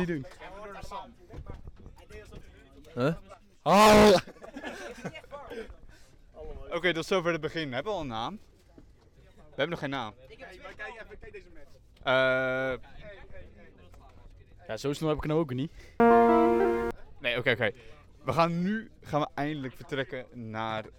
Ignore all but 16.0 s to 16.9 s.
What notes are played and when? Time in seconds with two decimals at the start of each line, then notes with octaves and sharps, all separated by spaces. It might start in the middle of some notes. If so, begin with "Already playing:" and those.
Already playing: A#3
16.10 F4
16.28 E4
16.46 F4
16.60 G4
16.65 F4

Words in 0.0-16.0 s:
niet doen. Huh? Ah. Oké, tot zover het begin. Hebben we al een naam? We hebben nog geen naam. Kijk deze match. Eh, Ja, zo snel heb ik het nou ook niet.